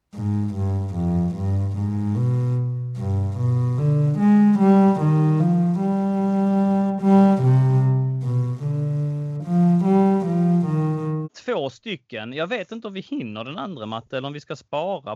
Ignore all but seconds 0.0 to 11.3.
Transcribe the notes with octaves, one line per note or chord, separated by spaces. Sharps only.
G#2
G2
F2
G2
G#2
B2
G2
B2
D3
G#3
G3
D#3
F3
G3
G3
C3
B2
D3
F3
G3
F3
D#3